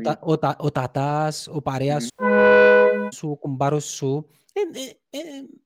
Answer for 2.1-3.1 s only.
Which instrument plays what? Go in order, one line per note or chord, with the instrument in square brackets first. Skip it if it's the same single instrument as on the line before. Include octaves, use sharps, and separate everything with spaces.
[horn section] G#3 B4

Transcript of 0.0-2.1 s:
τα, ο, τα, ο τατάς, ο παρέας Μμμ.